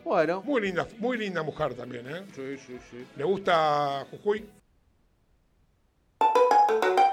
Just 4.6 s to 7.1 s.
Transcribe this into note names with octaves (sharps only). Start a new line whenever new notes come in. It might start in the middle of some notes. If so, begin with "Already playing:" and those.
A5
B4
G#5
A3
F#3
G5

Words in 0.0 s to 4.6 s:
Bueno. Muy linda, muy linda mujer también, ¿eh? Sí, sí, sí. ¿Le gusta Jujuy?